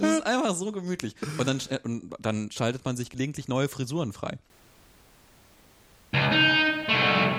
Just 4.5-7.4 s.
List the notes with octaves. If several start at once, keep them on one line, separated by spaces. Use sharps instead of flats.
C#2
D#4
C2 A3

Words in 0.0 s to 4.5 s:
Das ist einfach so gemütlich. Und dann, äh, und dann schaltet man sich gelegentlich neue Frisuren frei.